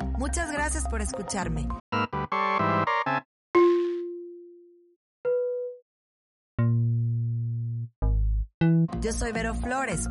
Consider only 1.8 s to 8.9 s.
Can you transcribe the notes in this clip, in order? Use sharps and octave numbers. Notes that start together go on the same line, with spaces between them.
G#2 A#3 B4 E6 F6
D2 G3 B4
G3 A4 C#5 D5 C6 C#6
G#2 E3 G3 C5 E5
A#4 C#5 D5 A#5 C6
C#3 C4 E5 G#5 A5
F4
B4
A#2
G#1
E3